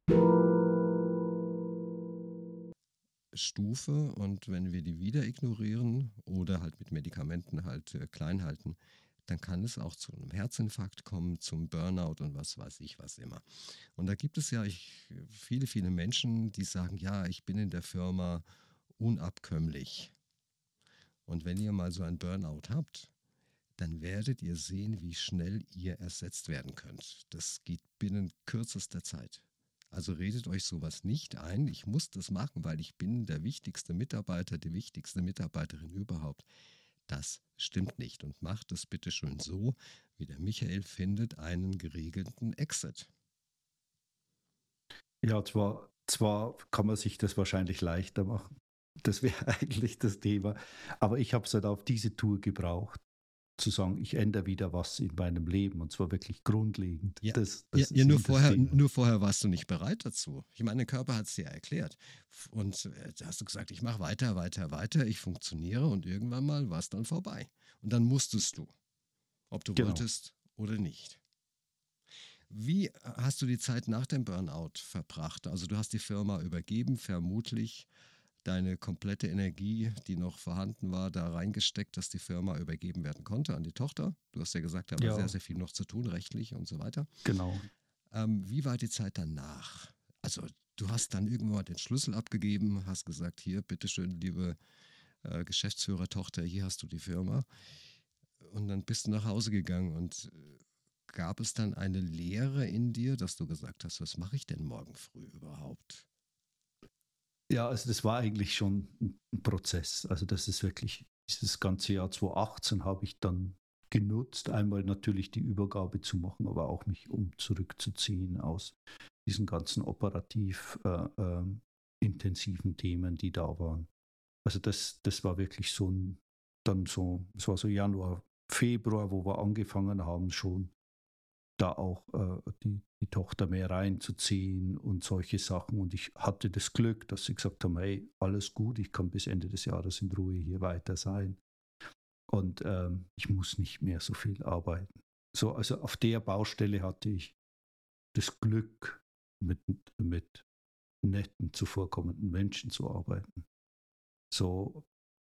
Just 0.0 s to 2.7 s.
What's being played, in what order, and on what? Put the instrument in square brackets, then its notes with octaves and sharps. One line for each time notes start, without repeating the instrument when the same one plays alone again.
[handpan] F3 A3 E4 G4 A#4 B4